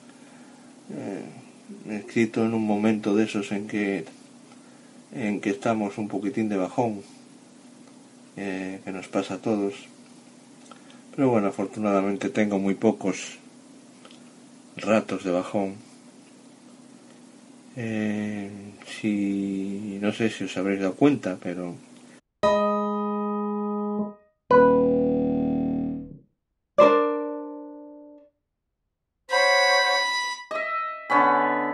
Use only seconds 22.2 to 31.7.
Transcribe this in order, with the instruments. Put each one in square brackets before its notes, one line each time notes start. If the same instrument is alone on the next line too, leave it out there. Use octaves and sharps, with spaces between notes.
[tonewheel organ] G#3 [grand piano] D#5 [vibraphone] B5 D#6
[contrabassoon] D#1 [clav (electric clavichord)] B4
[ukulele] D4 A#4 C5 D5
[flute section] C5 C#5 F#5 [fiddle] B5
[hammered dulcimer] D#5 E5
D3 B3 C#4 B5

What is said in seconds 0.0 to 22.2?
eh, escrito en un momento de esos en que en que estamos un poquitín de bajón, eh, que nos pasa a todos. Pero bueno, afortunadamente tengo muy pocos ratos de bajón. Eh, si no sé si os habréis dado cuenta, pero